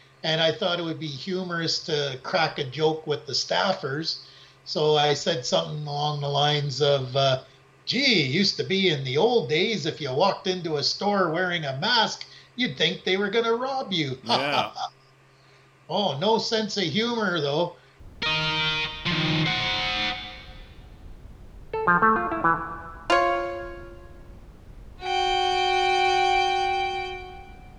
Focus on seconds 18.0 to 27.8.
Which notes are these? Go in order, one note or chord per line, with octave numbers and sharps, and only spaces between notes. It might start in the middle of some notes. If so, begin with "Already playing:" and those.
A#4 D#5
D#3 F3
C5 F#5
A4
F3
A3
F4
E4
E3
F4 C#5
F#4 G5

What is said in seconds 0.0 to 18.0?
and I thought it would be humorous to crack a joke with the staffers. So I said something along the lines of, uh, "Gee, used to be in the old days. If you walked into a store wearing a mask, you'd think they were going to rob you." Yeah. oh, no sense of humor though